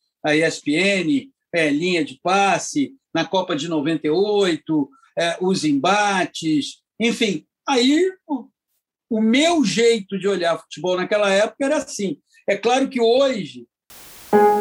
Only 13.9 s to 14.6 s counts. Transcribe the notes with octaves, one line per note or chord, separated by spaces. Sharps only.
G#3 G#4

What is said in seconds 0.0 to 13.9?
a ESPN, é, linha de passe, na Copa de 98, é, os embates, enfim. Aí o, o meu jeito de olhar futebol naquela época era assim. É claro que hoje